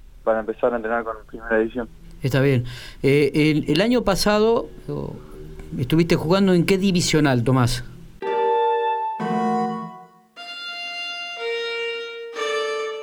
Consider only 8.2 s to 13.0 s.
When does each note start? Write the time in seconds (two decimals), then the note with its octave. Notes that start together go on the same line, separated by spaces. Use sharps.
8.22 G4 A#4 D5 A5
9.20 E3 F3 A3 F#4 A#4 B5
10.37 F5
11.37 A#4
12.32 A4 D5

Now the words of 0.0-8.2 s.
para empezar a entrenar con primera edición. Está bien. Eh, el, año pasado estuviste jugando en qué divisional, Tomás?